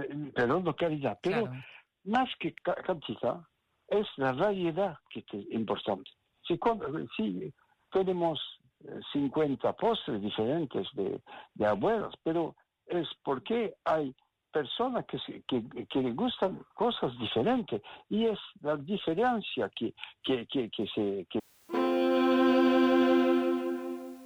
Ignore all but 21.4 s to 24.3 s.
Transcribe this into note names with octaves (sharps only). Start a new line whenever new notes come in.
C4 F4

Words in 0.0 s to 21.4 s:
Pero no calidad. Pero Claro. más que ca- cantidad, es la variedad que es importante. Si, cuando- si tenemos 50 postres diferentes de, de abuelas, pero es porque hay personas que, que le gustan cosas diferentes y es la diferencia que, que, que, que, se, que